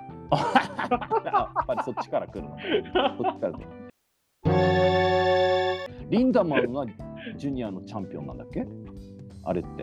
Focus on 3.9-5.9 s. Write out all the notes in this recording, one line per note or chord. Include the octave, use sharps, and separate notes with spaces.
F#2 D#3 F3 F#4 C#5 A5 A6